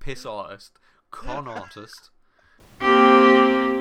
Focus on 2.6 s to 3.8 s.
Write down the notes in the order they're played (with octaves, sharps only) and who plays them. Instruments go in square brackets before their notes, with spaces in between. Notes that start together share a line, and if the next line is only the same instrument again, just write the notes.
[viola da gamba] A#3 C4 G4